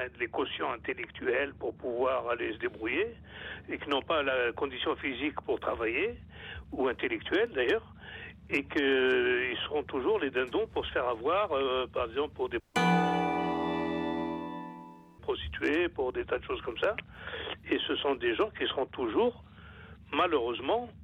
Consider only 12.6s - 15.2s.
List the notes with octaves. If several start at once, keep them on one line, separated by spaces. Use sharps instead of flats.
E2 F3 B3 D4 A5 B5 D7 F#7